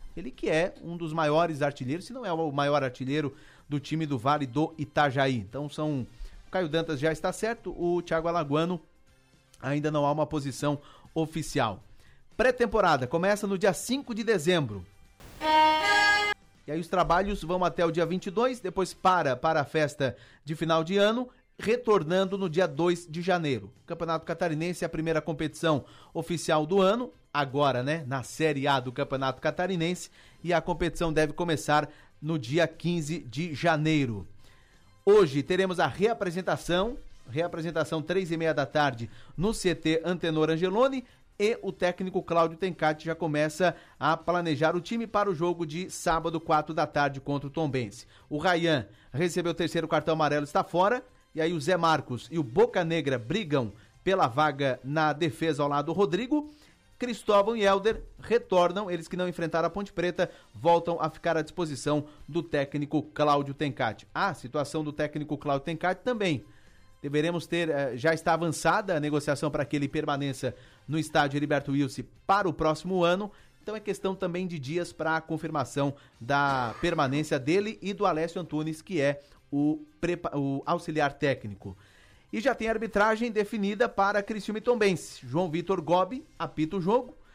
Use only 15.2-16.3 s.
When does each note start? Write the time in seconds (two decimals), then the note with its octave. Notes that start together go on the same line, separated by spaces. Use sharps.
15.41 D#4
15.82 G#4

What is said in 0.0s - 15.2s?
Ele que é um dos maiores artilheiros, se não é o maior artilheiro do time do Vale do Itajaí. Então são. O Caio Dantas já está certo, o Thiago Alagoano ainda não há uma posição oficial. Pré-temporada começa no dia 5 de dezembro.